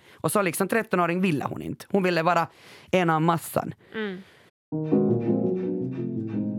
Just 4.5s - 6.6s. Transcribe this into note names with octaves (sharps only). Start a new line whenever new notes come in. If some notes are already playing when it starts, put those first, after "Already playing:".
D#3
G#3 C#4 F#4 B4
A#2
F3 G#3 C4
F#3
B3 D4
C3
F3 A3
A2
E3 G#3 C4 D#4